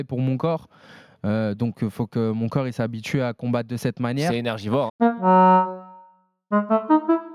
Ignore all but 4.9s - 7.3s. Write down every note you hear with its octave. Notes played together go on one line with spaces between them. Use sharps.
A#3
F#3
G#3
A3
D#4
E4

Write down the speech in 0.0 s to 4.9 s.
pour mon corps. Euh, donc, il faut que mon corps il s'habitue à combattre de cette manière. C'est énergivore.